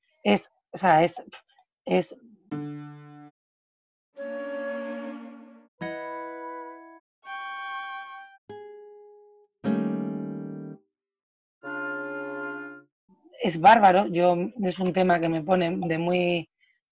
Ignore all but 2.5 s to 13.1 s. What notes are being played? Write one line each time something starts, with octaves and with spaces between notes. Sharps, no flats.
D3
A#3 C#4 D4 C#5
E4 B4 D#5 F#5 B5 G#6 C#7
G5 C#6
G#4
D#3 G3 A3 A#3 C#4
C#3 D4 F4 F6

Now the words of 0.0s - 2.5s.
es, o sea, es, es,